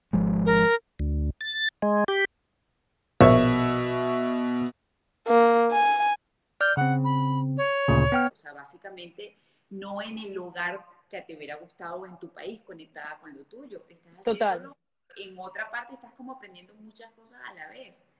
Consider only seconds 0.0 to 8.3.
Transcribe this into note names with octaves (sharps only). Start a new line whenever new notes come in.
G#1 F3 G#3
A#4
D2
A6
G#3
G4
A#1 B2 E5 C#6
A#3
G#5
D5 F6 G6
C#3 C4 F#5
B5
C#5
D2 A#2 C#3
B3 G5 F6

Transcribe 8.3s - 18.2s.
o sea, básicamente no en el hogar que te hubiera gustado en tu país, conectada con lo tuyo. Estás Total. En otra parte estás como aprendiendo muchas cosas a la vez.